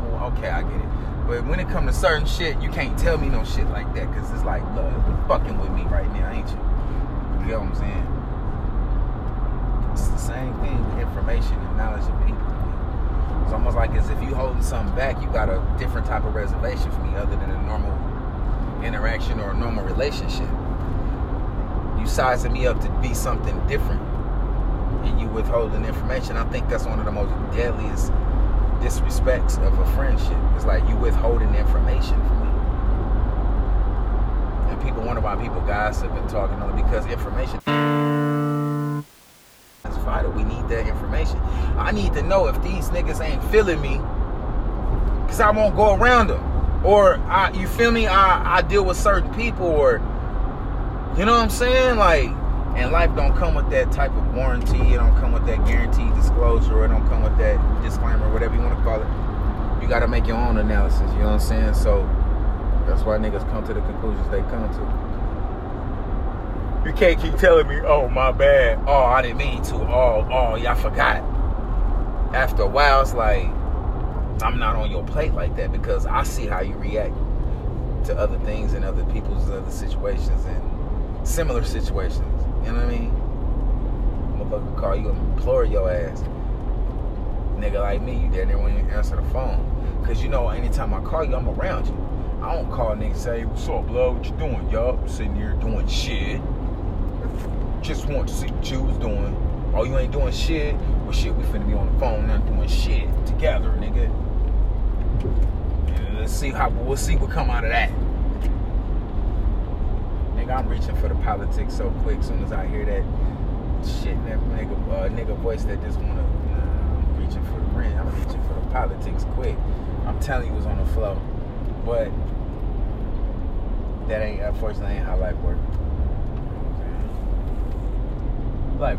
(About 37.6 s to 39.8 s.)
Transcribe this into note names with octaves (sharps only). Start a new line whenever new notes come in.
D3 A#3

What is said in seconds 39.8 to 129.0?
is vital. We need that information. I need to know if these niggas ain't feeling me because I won't go around them. Or I, you feel me? I, I deal with certain people or you know what I'm saying? Like and life don't come with that type of warranty. It don't come with that guaranteed disclosure. It don't come with that disclaimer, whatever you want to call it. You got to make your own analysis. You know what I'm saying? So that's why niggas come to the conclusions they come to. You can't keep telling me, "Oh, my bad. Oh, I didn't mean to. Oh, oh, y'all forgot." After a while, it's like I'm not on your plate like that because I see how you react to other things and other people's other situations and similar situations. You know what I mean? Motherfucker call you and implore your ass. Nigga like me, you when you answer the phone. Cause you know, anytime I call you, I'm around you. I don't call niggas say, What's up, blood? What you doing? Yup, sitting here doing shit. Just want to see what you was doing. Oh, you ain't doing shit? Well, shit, we finna be on the phone now doing shit together, nigga. And let's see how, we'll see what come out of that. Nigga, I'm reaching for the politics so quick. Soon as I hear that shit, that nigga, uh, nigga voice that just wanna, I'm reaching for the rent. I'm reaching for the politics quick. I'm telling you, it was on the flow, but that ain't unfortunately ain't how life works. Life